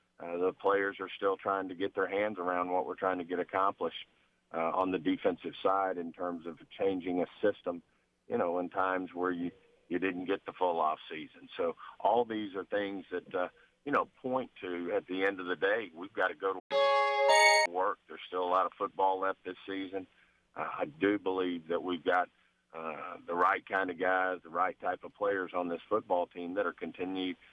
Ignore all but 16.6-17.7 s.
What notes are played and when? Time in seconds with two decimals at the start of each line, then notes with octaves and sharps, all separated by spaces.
16.72 G#4 C#5
17.28 D#5 A#5 C#7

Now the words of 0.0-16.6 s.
uh, the players are still trying to get their hands around what we're trying to get accomplished uh, on the defensive side in terms of changing a system. You know, in times where you you didn't get the full off season. So all these are things that uh, you know point to at the end of the day we've got to go to